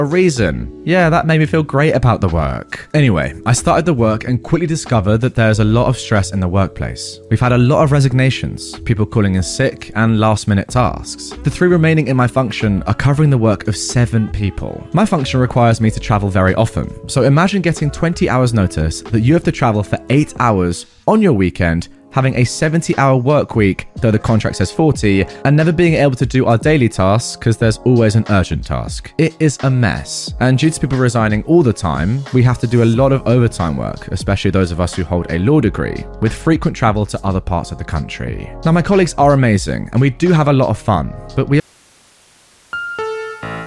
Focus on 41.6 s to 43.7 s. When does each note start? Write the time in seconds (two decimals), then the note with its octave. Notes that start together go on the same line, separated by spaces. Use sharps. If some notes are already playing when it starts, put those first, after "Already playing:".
42.73 F6
42.99 A4
43.43 A1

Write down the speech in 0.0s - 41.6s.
a reason. Yeah, that made me feel great about the work. Anyway, I started the work and quickly discovered that there's a lot of stress stress in the workplace. We've had a lot of resignations, people calling in sick, and last minute tasks. The three remaining in my function are covering the work of seven people. My function requires me to travel very often, so imagine getting 20 hours notice that you have to travel for 8 hours on your weekend having a 70 hour work week, though the contract says 40, and never being able to do our daily tasks because there's always an urgent task. It is a mess. And due to people resigning all the time, we have to do a lot of overtime work, especially those of us who hold a law degree, with frequent travel to other parts of the country. Now, my colleagues are amazing, and we do have a lot of fun, but we